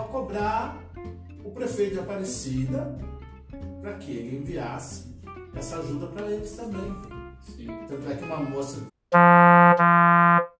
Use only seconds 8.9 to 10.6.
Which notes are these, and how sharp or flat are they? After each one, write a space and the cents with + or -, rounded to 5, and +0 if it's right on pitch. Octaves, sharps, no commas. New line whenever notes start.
F3 -5
F3 -25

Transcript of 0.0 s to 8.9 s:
cobrar o prefeito de Aparecida para que ele enviasse essa ajuda para eles também. Sim. Tanto é que uma moça